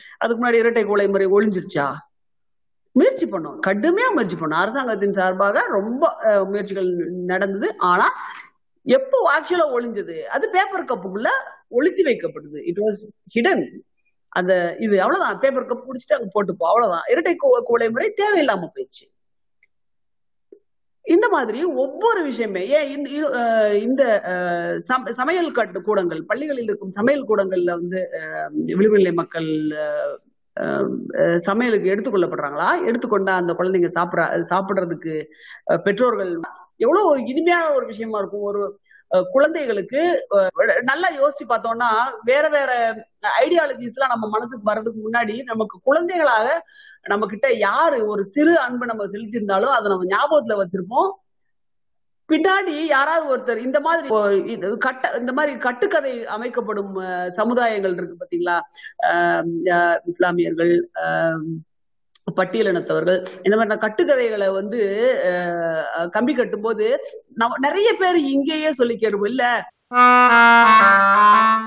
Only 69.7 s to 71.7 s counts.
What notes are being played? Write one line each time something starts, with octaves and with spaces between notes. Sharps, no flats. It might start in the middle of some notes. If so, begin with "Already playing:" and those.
B3
A#3
A3
G3
G3
G#3
A3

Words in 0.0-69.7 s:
அதுக்கு முன்னாடி இரட்டை கோலை முறை ஒளிஞ்சிருச்சா? முயற்சி பண்ணோம். கடுமையா முயற்சி பண்ணோம். அரசாங்கத்தின் சார்பாக ரொம்ப முயற்சிகள் நடந்தது. ஆனா எப்போ ஆக்சுவலா ஒளிஞ்சது? அது பேப்பர் கப்புக்குள்ள ஒழித்து வைக்கப்பட்டது இட் வாஸ் ஹிடன் அந்த இது அவ்வளவுதான். பேப்பர் கப் குடிச்சிட்டு அங்க போட்டுப்போம் அவ்வளவுதான். இரட்டை கூலை முறை தேவையில்லாம போயிடுச்சு. இந்த மாதிரி ஒவ்வொரு விஷயமே ஏன் இந்த சம- சமையல் கட்டு கூடங்கள் பள்ளிகளில் இருக்கும் சமையல் கூடங்கள்ல வந்து அஹ், மக்கள் சமையலுக்கு எடுத்துக்கொள்ளப்படுறாங்களா எடுத்துக்கொண்டா அந்த குழந்தைங்க சாப்பிட சாப்பிடுறதுக்கு பெற்றோர்கள் எவ்வளவு ஒரு இனிமையான ஒரு விஷயமா இருக்கும். ஒரு குழந்தைகளுக்கு நல்லா யோசிச்சு பார்த்தோம்னா வேற வேற ஐடியாலஜிஸ் எல்லாம் நம்ம மனசுக்கு வர்றதுக்கு முன்னாடி நமக்கு குழந்தைகளாக நம்ம கிட்ட யாரு ஒரு சிறு அன்பு நம்ம செலுத்தியிருந்தாலும் அதை நம்ம ஞாபகத்துல வச்சிருப்போம். பின்னாடி யாராவது ஒருத்தர் இந்த மாதிரி இது கட்ட இந்த மாதிரி கட்டுக்கதை அமைக்கப்படும் சமுதாயங்கள் இருக்கு பாத்தீங்களா ஆஹ் அஹ் இஸ்லாமியர்கள் ஆஹ் பட்டியலினத்தவர்கள். இந்த மாதிரி கட்டுக்கதைகளை வந்து கம்பி கட்டும் போது நம்ம நிறைய பேர் இங்கேயே சொல்லிக்கிறோம் இல்ல.